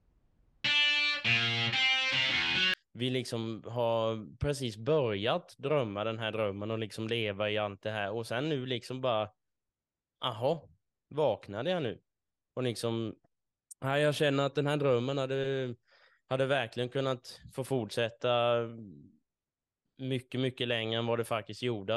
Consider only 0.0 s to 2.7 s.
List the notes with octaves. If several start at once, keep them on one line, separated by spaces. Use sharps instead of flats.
D4
A#2
C4
C3
E2
F#3